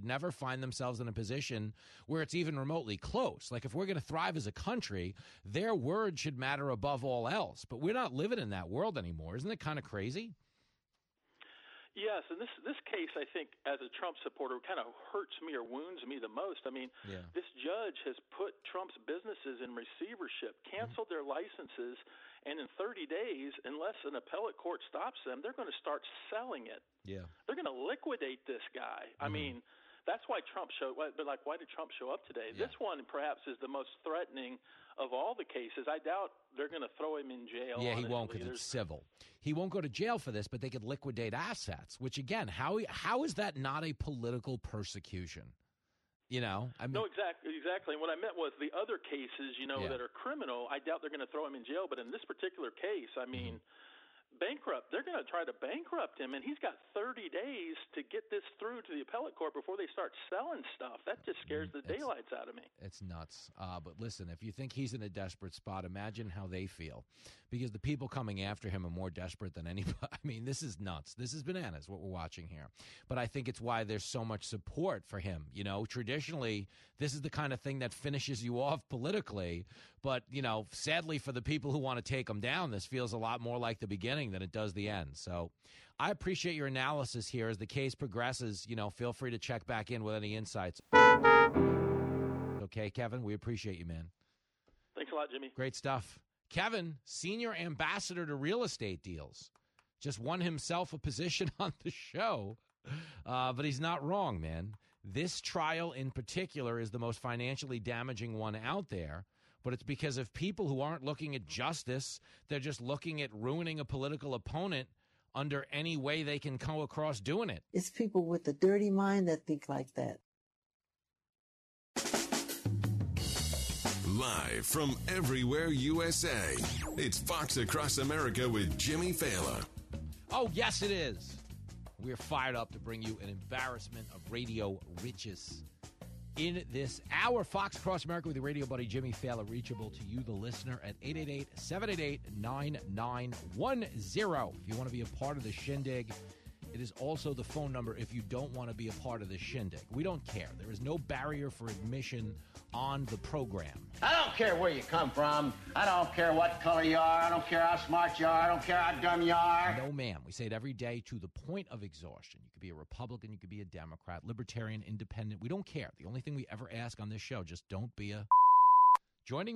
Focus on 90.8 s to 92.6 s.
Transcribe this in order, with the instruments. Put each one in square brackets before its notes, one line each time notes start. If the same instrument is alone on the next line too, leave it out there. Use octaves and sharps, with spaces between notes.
[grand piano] F1 D#2 C#3 [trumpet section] A4 B4
[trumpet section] G#4 A#4
[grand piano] F1 F2 C3 E3 G3